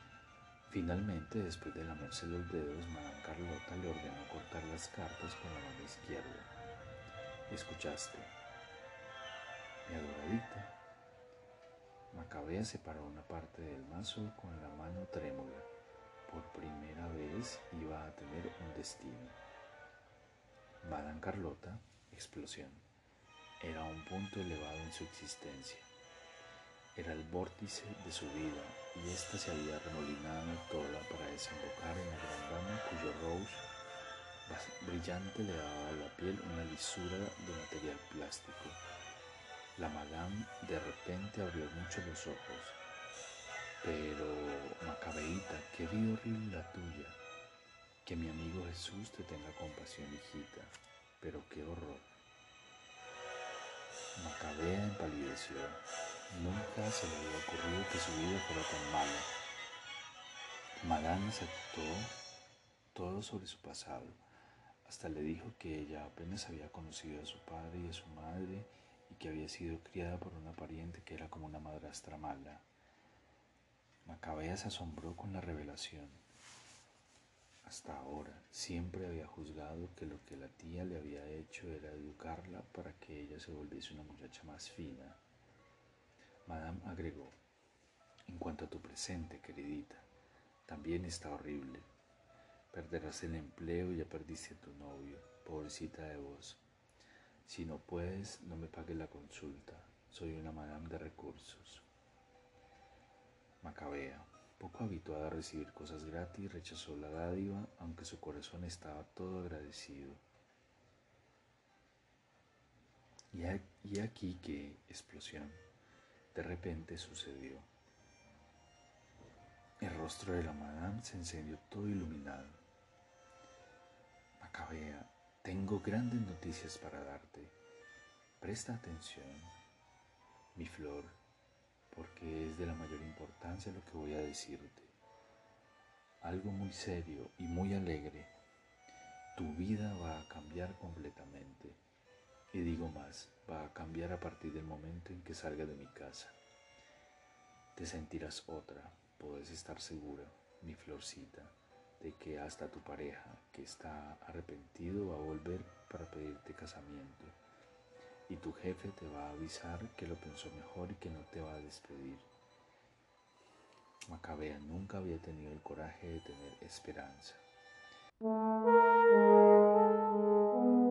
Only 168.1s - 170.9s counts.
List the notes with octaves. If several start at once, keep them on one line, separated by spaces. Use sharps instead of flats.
A3
A#4
G#3
A4
G#3
B3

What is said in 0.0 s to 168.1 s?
Finalmente, después de lamerse los dedos, Madame Carlota le ordenó cortar las cartas con la mano izquierda. ¿Escuchaste? Mi adoradita. Macabea separó una parte del mazo con la mano trémula. Por primera vez iba a tener un destino. Madame Carlota, explosión, era un punto elevado en su existencia. Era el vórtice de su vida y ésta se había remolinado toda para desembocar en la gran dama cuyo rose brillante le daba a la piel una lisura de material plástico. La madame de repente abrió mucho los ojos. Pero, Macabeita, qué vida horrible la tuya. Que mi amigo Jesús te tenga compasión, hijita. Pero qué horror. Macabea empalideció. Nunca se le había ocurrido que su vida fuera tan mala. Madame aceptó todo sobre su pasado. Hasta le dijo que ella apenas había conocido a su padre y a su madre y que había sido criada por una pariente que era como una madrastra mala. Macabea se asombró con la revelación. Hasta ahora siempre había juzgado que lo que la tía le había hecho era educarla para que ella se volviese una muchacha más fina Madame agregó, en cuanto a tu presente, queridita, también está horrible. Perderás el empleo y ya perdiste a tu novio, pobrecita de vos. Si no puedes, no me pagues la consulta. Soy una madame de recursos. Macabea, poco habituada a recibir cosas gratis, rechazó la dádiva, aunque su corazón estaba todo agradecido. Y aquí que, explosión, de repente sucedió. El rostro de la madame se encendió todo iluminado. Macabea, tengo grandes noticias para darte. Presta atención, mi flor, porque es de la mayor importancia lo que voy a decirte. Algo muy serio y muy alegre. Tu vida va a cambiar completamente. Y digo más, va a cambiar a partir del momento en que salga de mi casa. Te sentirás otra, puedes estar segura, mi florcita, de que hasta tu pareja, que está arrepentido, va a volver para pedirte casamiento. Y tu jefe te va a avisar que lo pensó mejor y que no te va a despedir. Macabea nunca había tenido el coraje de tener esperanza